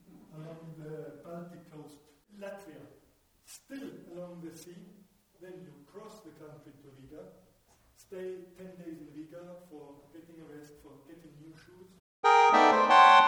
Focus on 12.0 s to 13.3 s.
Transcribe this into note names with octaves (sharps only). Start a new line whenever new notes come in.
G#4 A#4 G5
A3 B3 D#4 D5 E5 G5
C5
C#5 F#5 G5 A5 C6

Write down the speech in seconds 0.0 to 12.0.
along the Baltic coast, Latvia, still along the sea. Then you cross the country to Riga, stay 10 days in Riga for getting a rest, for getting new shoes.